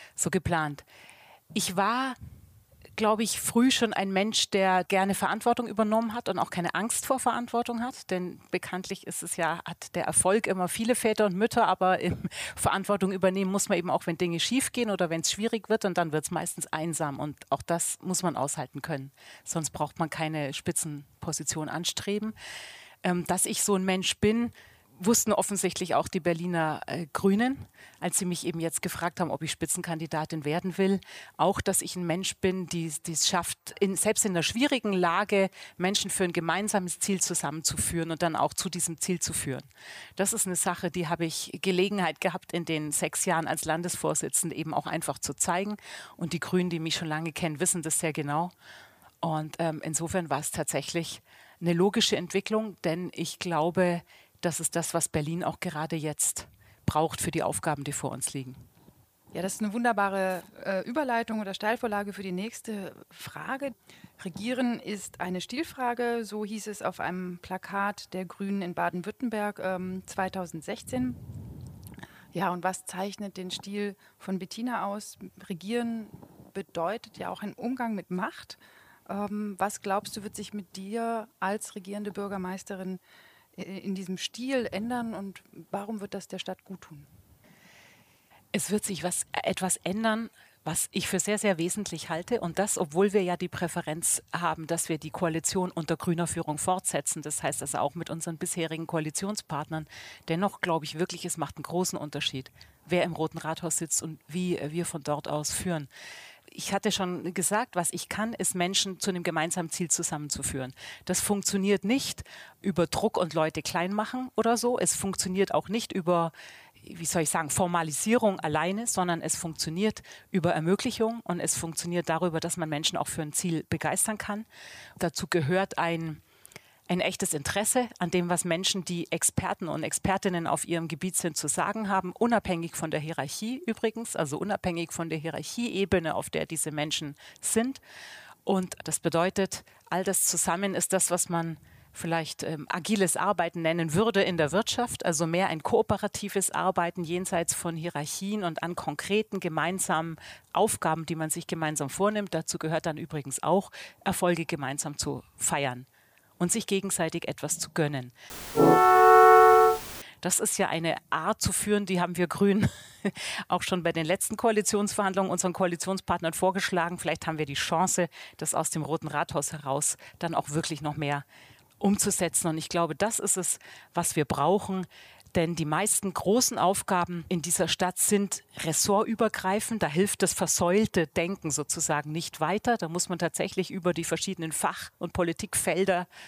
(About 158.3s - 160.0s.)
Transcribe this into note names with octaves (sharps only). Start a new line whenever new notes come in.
E2 C#3 E3 F#4 A4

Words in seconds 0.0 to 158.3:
so geplant. Ich war, glaube ich, früh schon ein Mensch, der gerne Verantwortung übernommen hat und auch keine Angst vor Verantwortung hat. Denn bekanntlich ist es ja, hat der Erfolg immer viele Väter und Mütter, aber Verantwortung übernehmen muss man eben auch, wenn Dinge schiefgehen oder wenn es schwierig wird und dann wird es meistens einsam. Und auch das muss man aushalten können. Sonst braucht man keine Spitzen Position anstreben. Ähm, dass ich so ein Mensch bin, wussten offensichtlich auch die Berliner äh, Grünen, als sie mich eben jetzt gefragt haben, ob ich Spitzenkandidatin werden will. Auch, dass ich ein Mensch bin, die es schafft, in, selbst in einer schwierigen Lage Menschen für ein gemeinsames Ziel zusammenzuführen und dann auch zu diesem Ziel zu führen. Das ist eine Sache, die habe ich Gelegenheit gehabt, in den sechs Jahren als Landesvorsitzende eben auch einfach zu zeigen. Und die Grünen, die mich schon lange kennen, wissen das sehr genau. Und ähm, insofern war es tatsächlich eine logische Entwicklung, denn ich glaube, das ist das, was Berlin auch gerade jetzt braucht für die Aufgaben, die vor uns liegen. Ja, das ist eine wunderbare äh, Überleitung oder Steilvorlage für die nächste Frage. Regieren ist eine Stilfrage, so hieß es auf einem Plakat der Grünen in Baden-Württemberg ähm, 2016. Ja, und was zeichnet den Stil von Bettina aus? Regieren bedeutet ja auch ein Umgang mit Macht. Ähm, was glaubst du, wird sich mit dir als regierende Bürgermeisterin in diesem Stil ändern und warum wird das der Stadt gut tun? Es wird sich was, etwas ändern, was ich für sehr, sehr wesentlich halte. Und das, obwohl wir ja die Präferenz haben, dass wir die Koalition unter grüner Führung fortsetzen. Das heißt also auch mit unseren bisherigen Koalitionspartnern. Dennoch glaube ich wirklich, es macht einen großen Unterschied, wer im Roten Rathaus sitzt und wie wir von dort aus führen ich hatte schon gesagt, was ich kann, ist Menschen zu einem gemeinsamen Ziel zusammenzuführen. Das funktioniert nicht über Druck und Leute klein machen oder so. Es funktioniert auch nicht über wie soll ich sagen, Formalisierung alleine, sondern es funktioniert über Ermöglichung und es funktioniert darüber, dass man Menschen auch für ein Ziel begeistern kann. Dazu gehört ein, ein echtes Interesse an dem, was Menschen, die Experten und Expertinnen auf ihrem Gebiet sind, zu sagen haben, unabhängig von der Hierarchie übrigens, also unabhängig von der Hierarchieebene, auf der diese Menschen sind. Und das bedeutet, all das zusammen ist das, was man vielleicht ähm, agiles Arbeiten nennen würde in der Wirtschaft, also mehr ein kooperatives Arbeiten jenseits von Hierarchien und an konkreten gemeinsamen Aufgaben, die man sich gemeinsam vornimmt. Dazu gehört dann übrigens auch, Erfolge gemeinsam zu feiern und sich gegenseitig etwas zu gönnen.